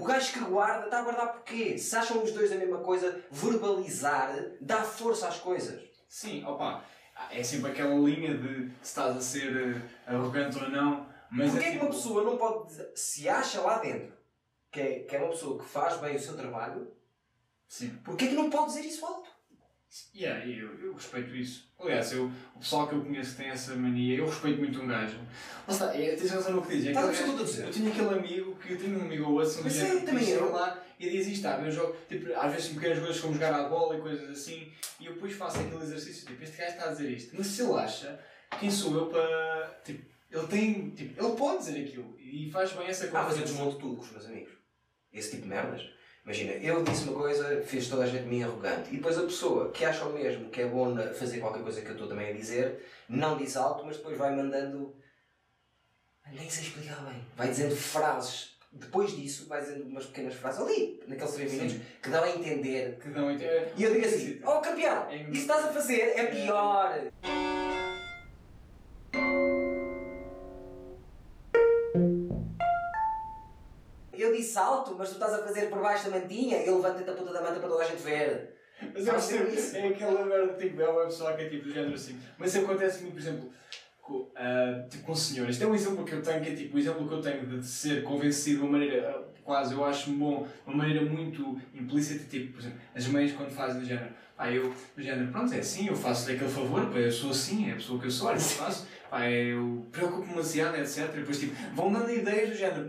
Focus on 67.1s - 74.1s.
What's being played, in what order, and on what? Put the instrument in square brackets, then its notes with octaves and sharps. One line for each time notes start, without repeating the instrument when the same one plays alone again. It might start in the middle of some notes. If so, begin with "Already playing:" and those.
[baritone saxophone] F#3 [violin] D4
[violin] F5
[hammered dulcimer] F#2 F3 F#4 [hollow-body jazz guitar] C4 C#5 D5 [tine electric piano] C7
[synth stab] A#4
F3
A1
F5
A5